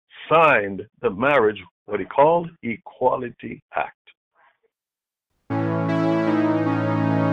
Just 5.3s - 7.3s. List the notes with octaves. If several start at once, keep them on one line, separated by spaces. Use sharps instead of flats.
A2 E3 C#4
E4
A2 E3 D#4
C#4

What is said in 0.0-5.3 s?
signed the marriage, what he called Equality Act.